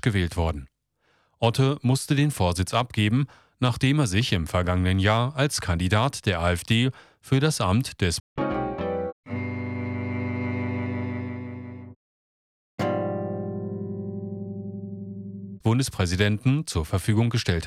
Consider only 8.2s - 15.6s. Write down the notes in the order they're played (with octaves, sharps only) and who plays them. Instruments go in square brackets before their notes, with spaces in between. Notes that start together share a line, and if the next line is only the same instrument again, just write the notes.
[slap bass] C#3 G#3 [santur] A#3 C#4 D#5 [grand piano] C4 D#4 F4
[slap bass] B1 C3 G#3 [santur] G4 F#5
[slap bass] F2 G3 [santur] E4 G5 [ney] B4 [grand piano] D5
[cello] G2 B2
[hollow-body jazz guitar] G#2 B2 F3 G3